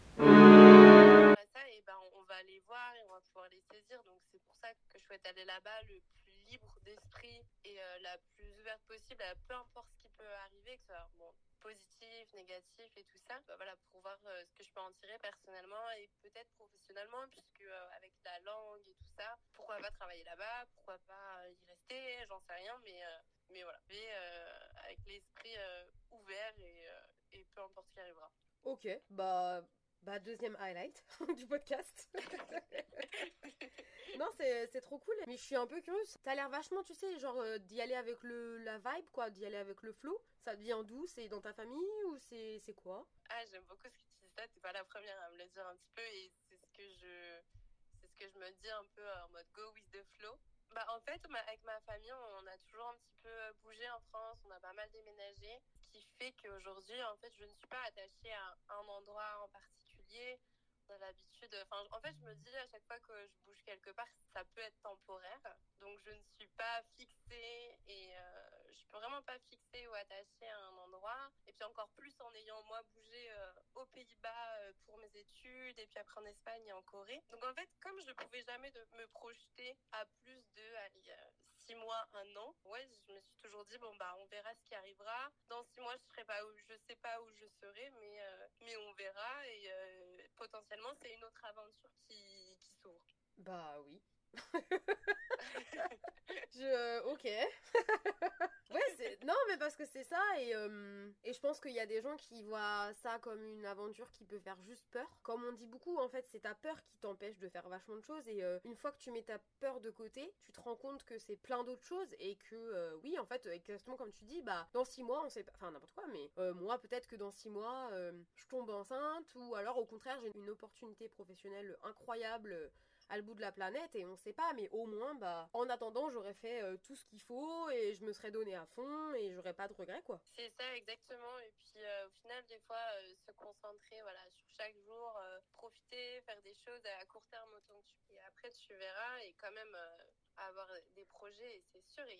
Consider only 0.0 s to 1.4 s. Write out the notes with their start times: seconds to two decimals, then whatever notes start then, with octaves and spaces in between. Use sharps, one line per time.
0.22 D3 G#3 A3 D#4 F#4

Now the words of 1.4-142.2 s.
à ça et ben on va les voir et on va pouvoir les saisir donc c'est pour ça que je souhaite aller là-bas le plus libre d'esprit et euh, la plus ouverte possible à peu importe ce qui peut arriver que ce soit bon positif, négatif et tout ça, bah voilà, pour voir euh, ce que je peux en tirer personnellement et peut-être professionnellement, puisque euh, avec la langue et tout ça, pourquoi pas travailler là-bas, pourquoi pas y rester, j'en sais rien, mais, mais voilà, mais avec l'esprit ouvert et, et peu importe ce qui arrivera. Ok, bah, bah deuxième highlight du podcast. non, c'est trop cool. Mais je suis un peu curieuse. T'as l'air vachement, tu sais, genre euh, d'y aller avec le, la vibe, quoi, d'y aller avec le flow. Ça vient d'où? C'est dans ta famille ou c'est quoi? Ah, j'aime beaucoup ce que tu dis t'es pas la première à me le dire un petit peu et c'est ce que je, c'est ce que je me dis un peu en mode go with the flow. Bah, en fait, avec ma famille, on a toujours un petit peu bougé en France, on a pas mal déménagé, ce qui fait qu'aujourd'hui, en fait, je ne suis pas attachée à un endroit en particulier. On a l'habitude, en fait, je me dis à chaque fois que je bouge quelque part, ça peut être temporaire. Donc, je ne suis pas fixée et euh, je suis vraiment pas fixée ou attachée à un endroit. Et puis, encore plus en ayant, moi, bougé euh, aux Pays-Bas euh, pour mes études et puis après en Espagne et en Corée. Donc, en fait, comme je ne pouvais jamais me projeter à plus de allez, euh, six mois, un an, ouais, je me suis toujours dit, bon, bah, on verra ce qui arrivera. Dans six mois, je serai pas où, je sais pas où je serai, mais, mais on verra et potentiellement, c'est une autre aventure qui, qui s'ouvre. Bah oui. je ok. ouais, non mais parce que c'est ça et euh, et je pense qu'il y a des gens qui voient ça comme une aventure qui peut faire juste peur. Comme on dit beaucoup en fait, c'est ta peur qui t'empêche de faire vachement de choses et euh, une fois que tu mets ta peur de côté, tu te rends compte que c'est plein d'autres choses et que euh, oui, en fait, exactement comme tu dis, bah dans six mois, on sait pas enfin n'importe quoi mais euh, moi peut-être que dans six mois euh, je tombe enceinte ou alors au contraire, j'ai une opportunité professionnelle incroyable euh, à le bout de la planète et on sait pas mais au moins bah en attendant j'aurais fait euh, tout ce qu'il faut et je me serais donné à fond et j'aurais pas de regrets quoi C'est ça exactement. Et puis euh, au final, des fois, euh, se concentrer voilà, sur chaque jour, profiter, faire des choses à court terme autant que tu Et après, tu verras et quand même avoir des projets. Et c'est sûr, il